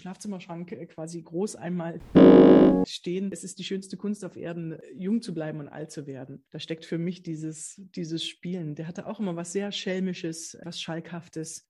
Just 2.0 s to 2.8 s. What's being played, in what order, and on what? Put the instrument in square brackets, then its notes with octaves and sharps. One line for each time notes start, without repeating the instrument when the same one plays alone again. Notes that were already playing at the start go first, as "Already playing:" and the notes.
[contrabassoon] G#1 [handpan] F#3 A#3 C#4